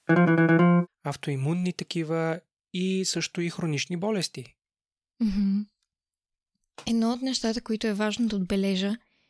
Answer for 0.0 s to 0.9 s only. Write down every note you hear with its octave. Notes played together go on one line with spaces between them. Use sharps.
E3
F3
E3
E3
E3
F3